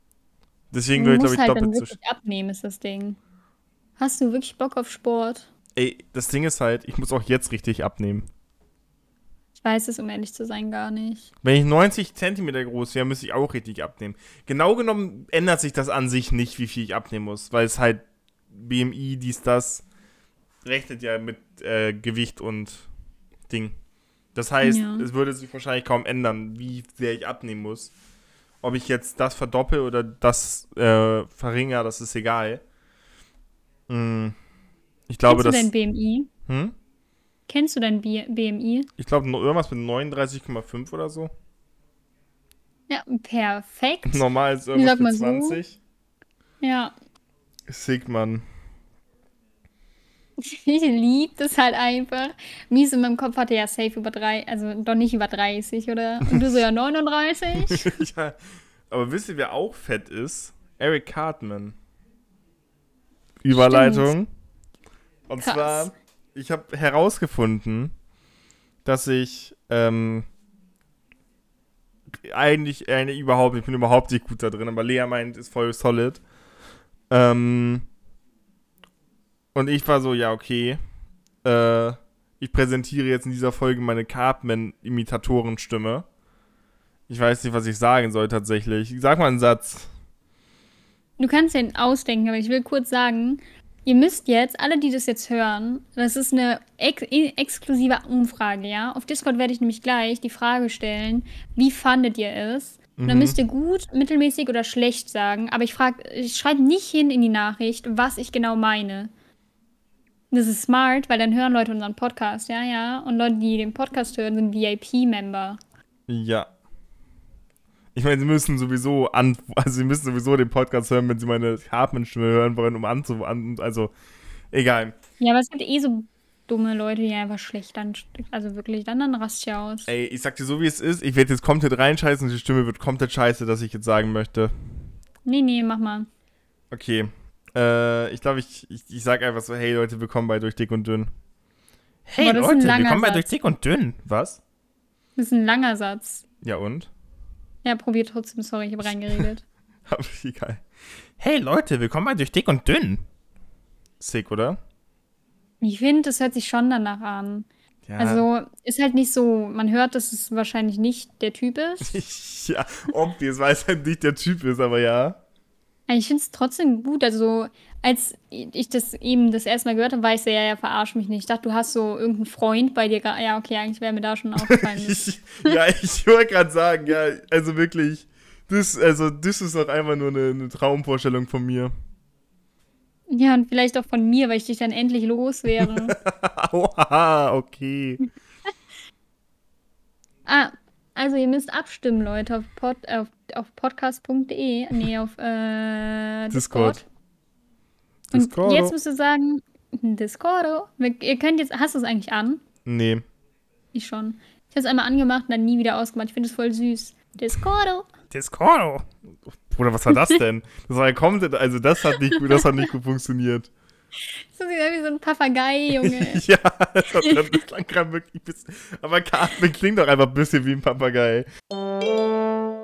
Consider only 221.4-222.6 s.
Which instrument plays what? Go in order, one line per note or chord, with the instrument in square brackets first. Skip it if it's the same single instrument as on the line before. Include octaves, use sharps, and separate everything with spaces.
[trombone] G3 [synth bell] D5
[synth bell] A4
[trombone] A3 [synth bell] C5
[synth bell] E5